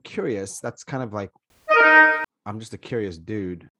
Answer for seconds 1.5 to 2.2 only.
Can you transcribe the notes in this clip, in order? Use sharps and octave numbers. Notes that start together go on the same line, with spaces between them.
D#5
A#4
D#4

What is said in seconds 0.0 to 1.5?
curious. That's kind of like